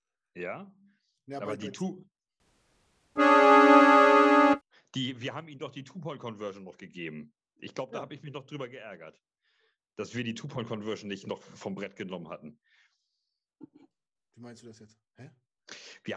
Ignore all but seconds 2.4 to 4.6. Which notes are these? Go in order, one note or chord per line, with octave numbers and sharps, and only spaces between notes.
C#4 D4 G#4